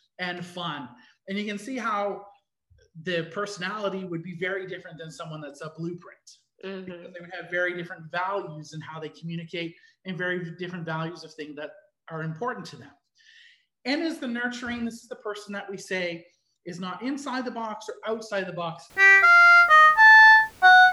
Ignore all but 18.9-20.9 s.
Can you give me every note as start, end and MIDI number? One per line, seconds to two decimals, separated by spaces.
18.99 19.18 67
19.23 19.62 77
19.69 19.89 75
19.97 20.40 81
20.63 20.87 78